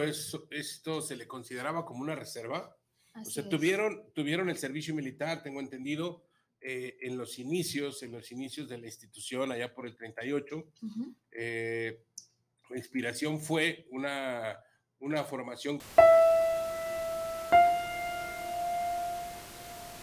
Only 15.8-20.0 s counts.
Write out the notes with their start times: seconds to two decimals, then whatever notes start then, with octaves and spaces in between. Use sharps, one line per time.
15.98 E5
17.52 F5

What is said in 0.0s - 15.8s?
es, esto se le consideraba como una reserva. o sea, tuvieron, tuvieron el servicio militar, tengo entendido, eh, en los inicios, en los inicios de la institución, allá por el 38, eh, inspiración fue una, una formación